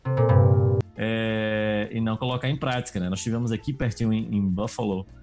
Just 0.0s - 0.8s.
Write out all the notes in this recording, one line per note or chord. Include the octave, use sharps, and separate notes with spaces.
C3
A#2
G2